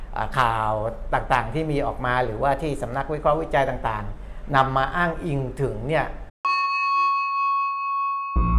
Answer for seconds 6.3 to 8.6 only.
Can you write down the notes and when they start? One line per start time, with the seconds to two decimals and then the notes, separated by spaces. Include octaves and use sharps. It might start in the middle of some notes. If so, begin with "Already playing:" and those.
6.45 C#6
8.36 A#1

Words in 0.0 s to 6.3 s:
ข่าวต่างๆที่มีออกมาหรือว่าที่สำนักวิเคราะห์วิจัยต่างๆนำมาอ้างอิงถึงเนี่ย